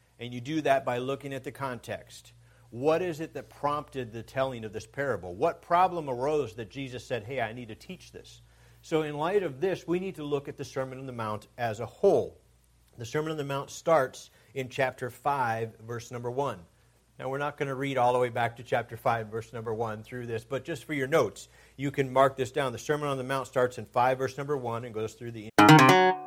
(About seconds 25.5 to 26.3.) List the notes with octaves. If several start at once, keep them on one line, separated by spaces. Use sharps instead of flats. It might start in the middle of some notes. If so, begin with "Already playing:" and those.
G#2
D#3
C3
F#3